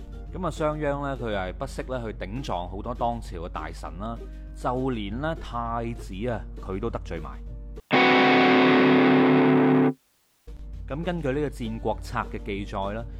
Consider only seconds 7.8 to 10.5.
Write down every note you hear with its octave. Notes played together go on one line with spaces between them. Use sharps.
D3 C4 F#4 B4 F#5